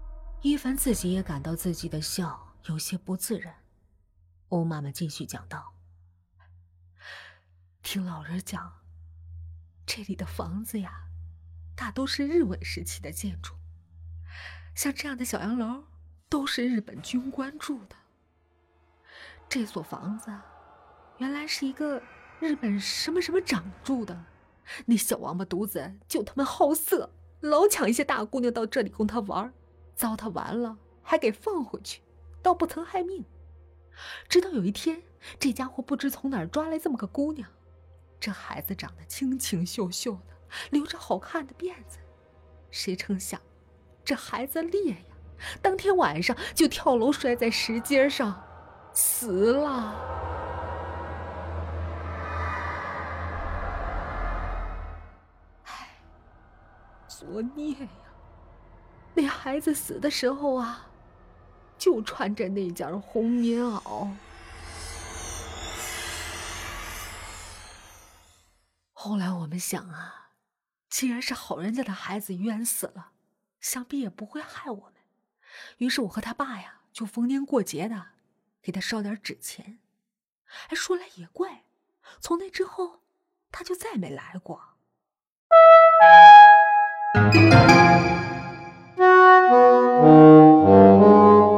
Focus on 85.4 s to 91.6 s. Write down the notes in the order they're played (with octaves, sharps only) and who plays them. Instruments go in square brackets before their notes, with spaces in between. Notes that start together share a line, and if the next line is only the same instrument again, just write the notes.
[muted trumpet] E5
G#5
[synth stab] G#2 G#3
F#2 E4 D#7
D#2 A2 C3 C4 F5
F3 G#5 D7
[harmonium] F#4
B3
D#3
G2
G#3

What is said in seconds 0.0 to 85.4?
一凡自己也感到自己的笑有些不自然。欧妈妈继续讲道：“听老人讲，这里的房子呀，大都是日伪时期的建筑，像这样的小洋楼都是日本军官住的。这所房子原来是一个日本什么什么长住的。”那小王八犊子就他妈好色，老抢一些大姑娘到这里供他玩，糟蹋完了还给放回去，倒不曾害命。直到有一天，这家伙不知从哪儿抓来这么个姑娘，这孩子长得清清秀秀的，留着好看的辫子。谁成想，这孩子烈呀，当天晚上就跳楼摔在石阶上，死了。唉作孽呀！那孩子死的时候啊，就穿着那件红棉袄。后来我们想啊，既然是好人家的孩子冤死了，想必也不会害我们。于是我和他爸呀，就逢年过节的给他烧点纸钱。哎，说来也怪，从那之后他就再没来过。